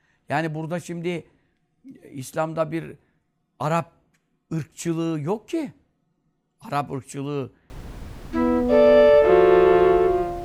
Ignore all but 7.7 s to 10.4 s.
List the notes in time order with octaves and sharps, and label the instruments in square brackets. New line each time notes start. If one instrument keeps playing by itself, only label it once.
[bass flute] B3 [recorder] E4
[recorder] A4 [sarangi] D5
[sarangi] F3 [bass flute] F#4